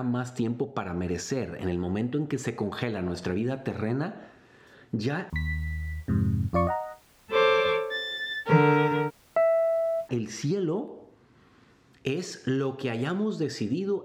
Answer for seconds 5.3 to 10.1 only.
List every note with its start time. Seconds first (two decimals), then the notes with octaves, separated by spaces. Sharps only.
5.33 D#2 B6
6.08 F2 G#2 C3
6.53 F2 F4 D5 C#6
6.67 D#5 F#5 A#5
7.29 A4 C5 C#5 D6
7.89 A6
8.45 D3 A#4
9.36 E5